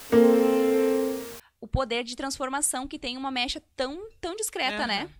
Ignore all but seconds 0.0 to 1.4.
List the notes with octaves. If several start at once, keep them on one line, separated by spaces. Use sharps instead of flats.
A#3 C4 A4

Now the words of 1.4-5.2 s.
o poder de transformação que tem uma mecha tão, tão discreta, né?